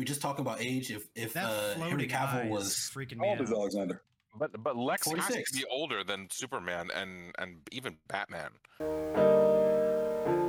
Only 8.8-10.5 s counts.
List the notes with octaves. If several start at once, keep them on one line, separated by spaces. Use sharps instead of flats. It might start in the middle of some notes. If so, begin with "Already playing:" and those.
Already playing: D#2 D#3 D#4
D3 G3 A#3 D#4
D3 F3